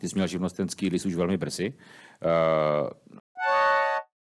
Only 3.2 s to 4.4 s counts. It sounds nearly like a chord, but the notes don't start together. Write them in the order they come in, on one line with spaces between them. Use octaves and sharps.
F#5 A5 C#5 D#5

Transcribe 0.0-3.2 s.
Ty jsi měl živnostenský list už velmi brzy. Uh,